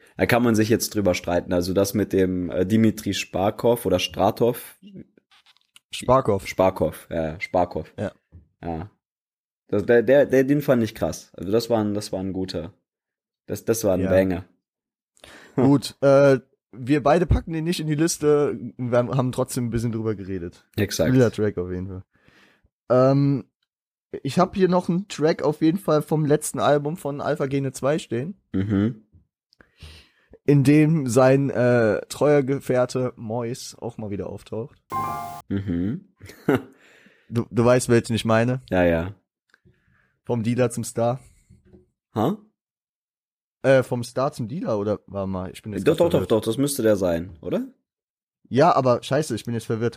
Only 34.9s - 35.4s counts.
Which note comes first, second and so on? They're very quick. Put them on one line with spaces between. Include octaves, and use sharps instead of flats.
C6 G5 G#5 D6 F5